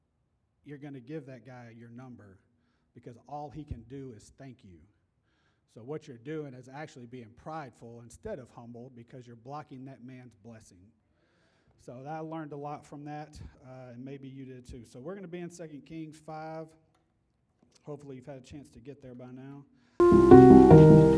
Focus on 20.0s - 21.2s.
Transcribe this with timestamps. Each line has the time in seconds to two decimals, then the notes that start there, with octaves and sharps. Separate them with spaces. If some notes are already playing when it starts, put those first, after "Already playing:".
Already playing: F4
20.12 C2
20.31 C3 F#4
20.50 C2
20.71 D#3 A#4
20.90 C2